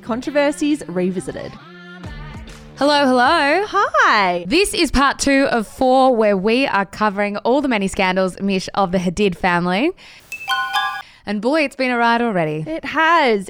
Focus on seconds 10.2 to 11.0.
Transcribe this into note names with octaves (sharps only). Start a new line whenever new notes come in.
E7
G5 C6 F#6
G5 G#5 C6 D6 G#6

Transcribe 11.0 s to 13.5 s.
And boy, it's been a ride already. It has.